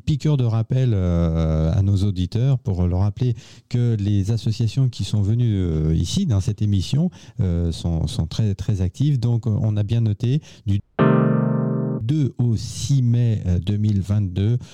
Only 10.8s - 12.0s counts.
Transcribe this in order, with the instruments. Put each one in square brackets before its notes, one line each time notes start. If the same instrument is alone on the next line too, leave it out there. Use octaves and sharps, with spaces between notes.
[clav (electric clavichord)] C3 D#3 G3 A3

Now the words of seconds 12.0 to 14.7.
2 au 6 mai euh, 2022